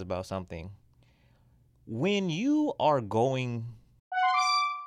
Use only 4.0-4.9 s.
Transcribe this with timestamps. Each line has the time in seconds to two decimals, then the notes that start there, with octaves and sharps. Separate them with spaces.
4.12 F#5
4.23 C6
4.34 D6